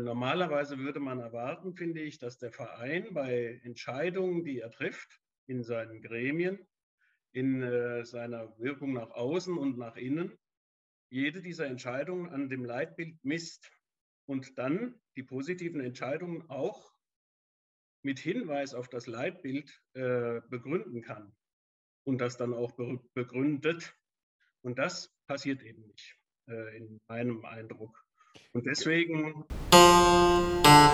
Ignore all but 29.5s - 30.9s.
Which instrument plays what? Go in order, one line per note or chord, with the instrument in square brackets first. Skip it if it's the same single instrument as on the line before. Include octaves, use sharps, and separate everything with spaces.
[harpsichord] F3
D3